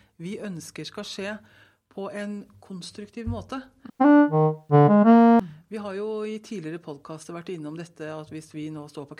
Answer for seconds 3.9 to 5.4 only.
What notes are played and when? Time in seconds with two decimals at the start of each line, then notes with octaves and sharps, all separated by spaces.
4.00 C4
4.04 D4
4.30 D#3
4.72 D3
4.89 G#3
5.05 A#3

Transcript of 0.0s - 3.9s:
vi ønsker skal skje på en konstruktiv måte.